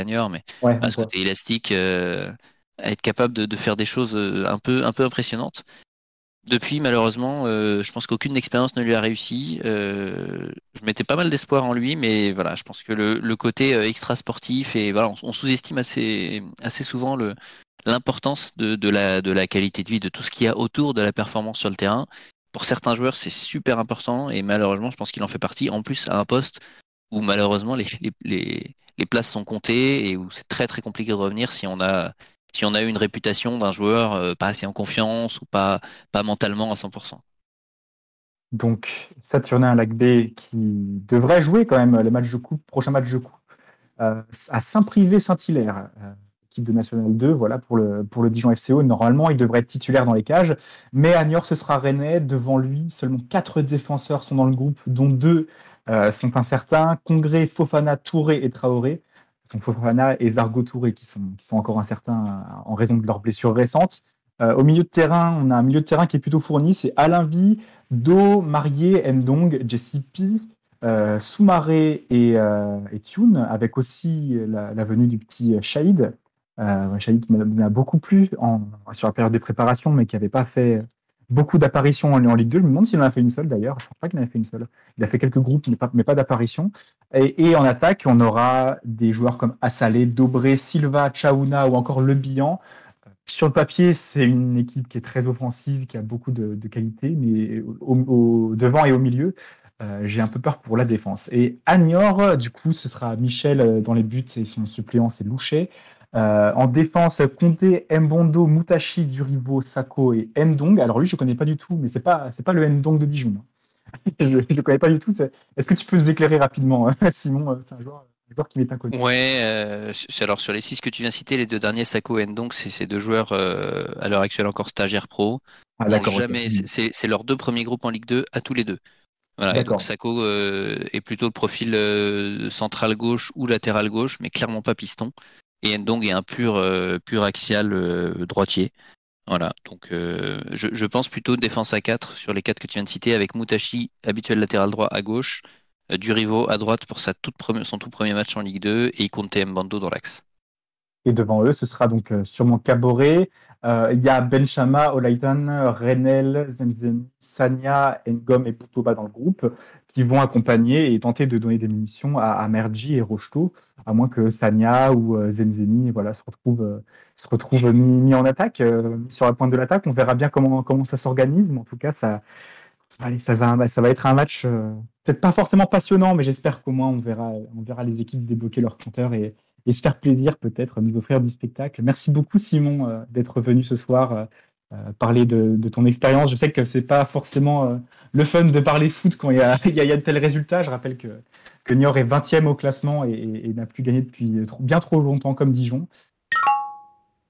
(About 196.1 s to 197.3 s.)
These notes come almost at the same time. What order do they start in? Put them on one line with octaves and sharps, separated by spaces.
A#6 E6 F6 C#6 G#5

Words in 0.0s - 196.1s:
Niort, mais ce côté élastique, euh, à être capable de, de, faire des choses un peu un peu impressionnantes. Depuis, malheureusement, euh, je pense qu'aucune expérience ne lui a réussi. Euh, je mettais pas mal d'espoir en lui, mais voilà, je pense que le, côté euh, extra sportif et voilà, on, sous-estime assez, assez souvent l'importance de, de, la, de la qualité de vie, de tout ce qu'il y a autour de la performance sur le terrain. Pour certains joueurs, c'est super important et malheureusement, je pense qu'il en fait partie. En plus, à un poste où malheureusement les, les places sont comptées et où c'est très très compliqué de revenir si on a si on a eu une réputation d'un joueur euh, pas assez en confiance ou pas, pas mentalement à 100%. Donc, Saturnin Lac B qui devrait jouer quand même les matchs de coupe, prochain match de coupe, euh, à Saint-Privé-Saint-Hilaire, euh, équipe de National 2, voilà, pour le, pour le Dijon FCO. Normalement, il devrait être titulaire dans les cages, mais à Niort, ce sera Rennais. Devant lui, seulement quatre défenseurs sont dans le groupe, dont deux sont incertains, Congré, Fofana, Touré et Traoré. Fofana et Zargo Touré qui sont, qui sont encore incertains euh, en raison de leurs blessures récentes. Euh, au milieu de terrain, on a un milieu de terrain qui est plutôt fourni. C'est Alain Vi, Do, Marié, Ndong, Jesse P, euh, Soumaré et, euh, et Tune, avec aussi la, venue du petit Shahid. Euh, Shahid qui m'a beaucoup plu sur la période de préparation, mais qui n'avait pas fait beaucoup d'apparitions en, Ligue 2. Je me demande s'il en a fait une seule d'ailleurs. Je ne pense pas qu'il en a fait une seule. Il a fait quelques groupes, mais pas, pas d'apparition. Et, en attaque, on aura des joueurs comme Assalé, Dobré, Silva, Chaouna ou encore Le Bihan. Sur le papier, c'est une équipe qui est très offensive, qui a beaucoup de, qualité, mais au, devant et au milieu, euh, j'ai un peu peur pour la défense. Et Agnor, du coup, ce sera Michel euh, dans les buts et son suppléant, c'est Louchet. Euh, en défense, Conté, Mbondo, Mutashi, Durivo, Sako et Ndong. Alors lui, je connais pas du tout, mais c'est pas c'est pas le Ndong de Dijon. je ne connais pas du tout. Est-ce que tu peux nous éclairer rapidement, Simon C'est un joueur qui m'est inconnu. Ouais, euh, alors sur les six que tu viens de citer, les deux derniers, Sako et donc c'est ces deux joueurs euh, à l'heure actuelle encore stagiaires pro. Ah, jamais, c'est- leurs deux premiers groupes en Ligue 2 à tous les deux. Voilà, donc Sako euh, est plutôt le profil euh, central gauche ou latéral gauche, mais clairement pas piston. Et Ndong est un pur, euh, pur axial euh, droitier. Voilà, donc euh, je, pense plutôt défense à 4 sur les quatre que tu viens de citer, avec Mutashi, habituel latéral droit à gauche, euh, Durivo à droite pour sa toute première, son tout premier match en Ligue 2, et Conte Mbando dans l'axe. Et devant eux, ce sera donc euh, sûrement Caboret. Euh, Il y a Benchama, Olaitan, Renel, Zemzemi, Sanya, Ngom et Boutoba dans le groupe qui vont accompagner et tenter de donner des munitions à, à Merji et Rocheteau, à moins que Sanya ou euh, Zemzemi voilà, se retrouvent, euh, se retrouvent mis, en attaque, euh, mis sur la pointe de l'attaque. On verra bien comment, comment ça s'organise, mais en tout cas, ça, allez, ça, va, ça va être un match peut-être pas forcément passionnant, mais j'espère qu'au moins on verra, on verra les équipes débloquer leur compteur et, et se faire plaisir peut-être, nous offrir du spectacle. Merci beaucoup Simon euh, d'être venu ce soir euh, euh, parler de, de ton expérience. Je sais que c'est pas forcément euh, le fun de parler foot quand il y a, il y a, il y a de tels résultats. Je rappelle que, que Niort est 20e au classement et, et- et n'a plus gagné depuis trop- bien trop longtemps comme Dijon.